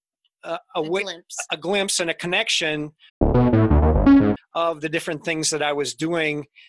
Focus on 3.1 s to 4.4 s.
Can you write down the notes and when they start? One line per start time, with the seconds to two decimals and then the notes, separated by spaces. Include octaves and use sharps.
3.21 D1
3.34 B2
3.53 A2
3.70 D2
3.82 D#2
3.94 G1
4.06 C#4
4.20 G#2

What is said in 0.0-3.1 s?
a, a, a, glimpse. a glimpse and a connection